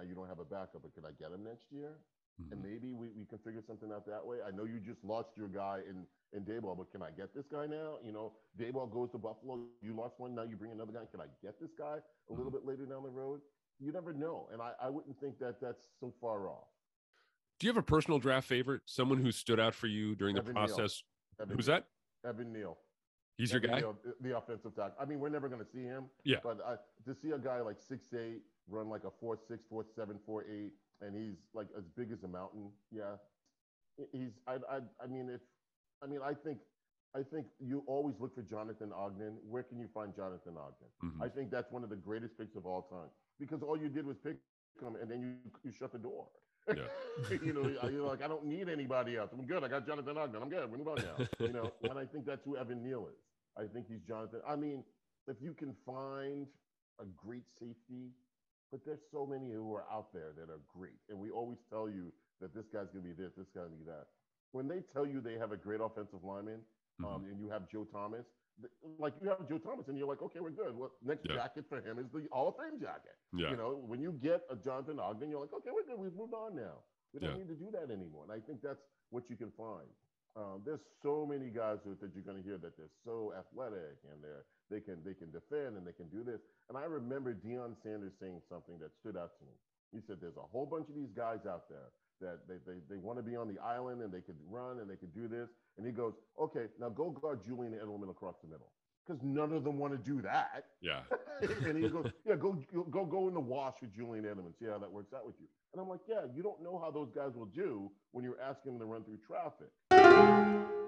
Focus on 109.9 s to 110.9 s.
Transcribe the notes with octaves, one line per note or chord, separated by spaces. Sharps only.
F#4
G4
F4
G4
G#3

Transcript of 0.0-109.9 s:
You don't have a backup, but can I get him next year? Mhm. And maybe we, we can figure something out that way. I know you just lost your guy in in Daboll, but can I get this guy now? You know, Daboll goes to Buffalo. You lost one, now you bring another guy. Can I get this guy a little mm-hmm. bit later down the road? You never know, and I, I wouldn't think that that's so far off. Do you have a personal draft favorite? Someone who stood out for you during the Evan Neal. process? Evan, Who's that? Evan Neal. He's your guy? Neal, the offensive tackle. I mean, we're never going to see him. Yeah. But I, to see a guy like six eight run like a four six, four seven, four eight, and he's like as big as a mountain. Yeah. He's. I. I. I mean, if. I mean, I think. I think you always look for Jonathan Ogden. Where can you find Jonathan Ogden? Mhm. I think that's one of the greatest picks of all time because all you did was pick him and then you you shut the door. Yeah. you know, you're like, I don't need anybody else. I'm good. I got Jonathan Ogden. I'm good. We move on now. You know, and I think that's who Evan Neal is. I think he's Jonathan. I mean, if you can find a great safety, but there's so many who are out there that are great, and we always tell you that this guy's gonna be this, this guy's gonna be that. When they tell you they have a great offensive lineman, um, and you have Joe Thomas, like you have Joe Thomas, and you're like, okay, we're good. Well, next Yeah. jacket for him is the Hall of Fame jacket. Yeah. You know, when you get a Jonathan Ogden, you're like, okay, we're good. We've moved on now. We don't Yeah. need to do that anymore. And I think that's what you can find. Um, there's so many guys that, that you're going to hear that they're so athletic and they're they can they can defend and they can do this. And I remember Deion Sanders saying something that stood out to me. He said, "There's a whole bunch of these guys out there that they they, they want to be on the island and they could run and they could do this." And he goes, "Okay, now go guard Julian Edelman across the middle." Because none of them want to do that. Yeah. and he goes, "Yeah, go go go in the wash with Julian Edelman. See how that works out with you." And I'm like, "Yeah, you don't know how those guys will do when you're asking them to run through traffic."